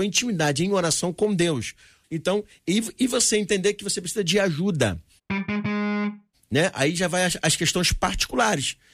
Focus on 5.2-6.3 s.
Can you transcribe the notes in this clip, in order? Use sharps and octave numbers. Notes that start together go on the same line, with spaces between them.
G3
G#3
G#3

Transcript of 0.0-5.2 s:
intimidade em oração com Deus. Então, e, e você entender que você precisa de ajuda,